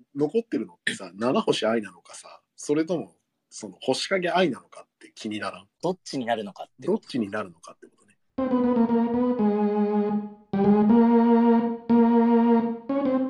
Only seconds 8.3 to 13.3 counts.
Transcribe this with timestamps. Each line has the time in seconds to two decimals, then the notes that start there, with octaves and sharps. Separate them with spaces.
8.38 C4
8.51 B3
8.64 B3
8.76 A#3
8.89 A#3
9.14 B3
9.39 G#3
10.53 G3
10.64 G#3
10.89 A#3
11.89 A#3
12.89 C#4
13.05 C4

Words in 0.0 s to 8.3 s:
残ってるのってさ、七星愛なのかさ、それとも、その星影愛なのかって気にならん？どっちになるのかって。どっちになるのかってことね。